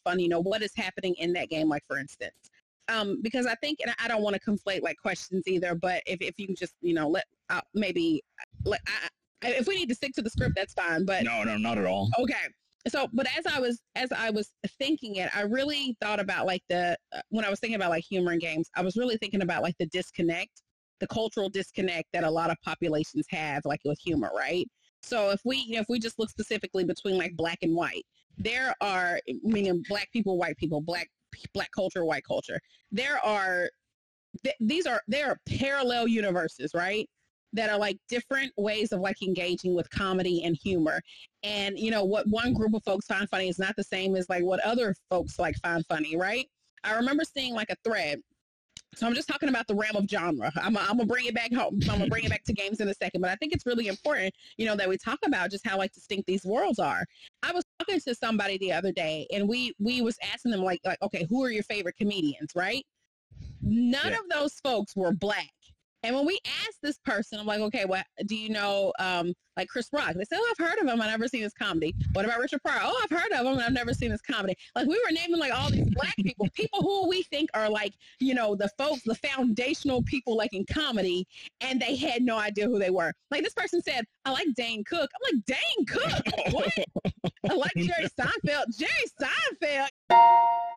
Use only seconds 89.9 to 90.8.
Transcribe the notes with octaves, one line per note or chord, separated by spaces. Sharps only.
F5 A#5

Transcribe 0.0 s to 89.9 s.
fun, you know, what is happening in that game? Like for instance, um, because I think, and I don't want to conflate like questions either, but if, if you can just, you know, let uh, maybe let, I, if we need to stick to the script, that's fine. But no, no, not at all. Okay so but as i was as i was thinking it i really thought about like the uh, when i was thinking about like humor in games i was really thinking about like the disconnect the cultural disconnect that a lot of populations have like with humor right so if we you know, if we just look specifically between like black and white there are meaning black people white people black black culture white culture there are th- these are there are parallel universes right that are like different ways of like engaging with comedy and humor. And you know what one group of folks find funny is not the same as like what other folks like find funny, right? I remember seeing like a thread. So I'm just talking about the realm of genre. I'm, I'm gonna bring it back home. I'm gonna bring it back to games in a second, but I think it's really important, you know, that we talk about just how like distinct these worlds are. I was talking to somebody the other day, and we we was asking them like like okay, who are your favorite comedians, right? None yeah. of those folks were black. And when we asked this person, I'm like, okay, what do you know? Um, like Chris Rock. They said, oh, I've heard of him. I've never seen his comedy. What about Richard Pryor? Oh, I've heard of him and I've never seen his comedy. Like we were naming like all these black people, people who we think are like, you know, the folks, the foundational people like in comedy, and they had no idea who they were. Like this person said, I like Dane Cook. I'm like, Dane Cook? What? I like Jerry Seinfeld. Jerry Seinfeld,